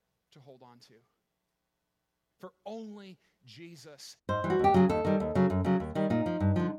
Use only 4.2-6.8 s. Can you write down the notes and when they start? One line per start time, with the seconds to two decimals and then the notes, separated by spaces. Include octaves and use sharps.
4.29 G#2 C5
4.44 E3 G3
4.50 F#4
4.59 D#2 G4
4.74 C#3 F#3 G#4
4.89 D#2 A4
5.05 D#3 G3
5.20 D#2
5.35 C#3 F#3
5.50 F#2
5.64 C#3 F#3
5.80 D#2
5.95 D#3 G3
6.10 A#2 D#4
6.26 F3
6.40 G2
6.56 D3 F3